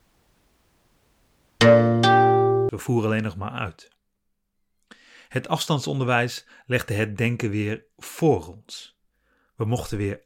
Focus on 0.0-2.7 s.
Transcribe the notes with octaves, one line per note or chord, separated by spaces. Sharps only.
A#2
G4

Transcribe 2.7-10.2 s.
we voeren alleen nog maar uit. Het afstandsonderwijs legde het denken weer voor ons. We mochten weer